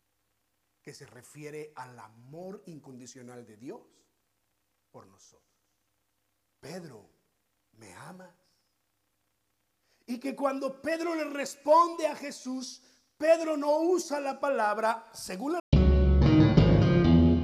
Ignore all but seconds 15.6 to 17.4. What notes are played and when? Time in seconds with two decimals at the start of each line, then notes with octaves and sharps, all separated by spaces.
15.72 C#2 F#3
16.21 A#2 D#3
16.40 A2
16.57 G#1 C#3 F3
16.81 F3
17.04 E2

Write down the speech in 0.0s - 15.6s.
que se refiere al amor incondicional de Dios por nosotros. Pedro, ¿me amas? Y que cuando Pedro le responde a Jesús, Pedro no usa la palabra, según la